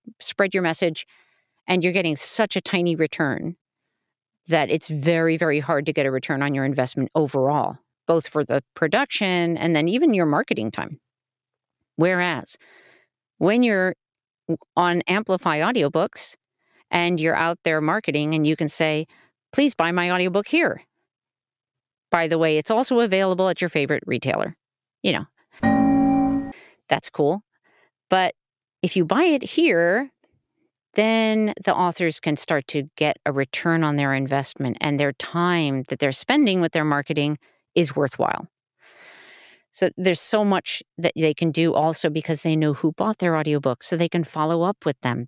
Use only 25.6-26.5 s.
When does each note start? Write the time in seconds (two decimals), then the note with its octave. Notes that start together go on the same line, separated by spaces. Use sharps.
25.63 A#1 A2 C#4 G5 A#6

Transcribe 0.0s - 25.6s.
spread your message, and you're getting such a tiny return that it's very very hard to get a return on your investment overall both for the production and then even your marketing time. Whereas when you're on Amplify audiobooks and you're out there marketing and you can say, please buy my audiobook here. By the way, it's also available at your favorite retailer. You know,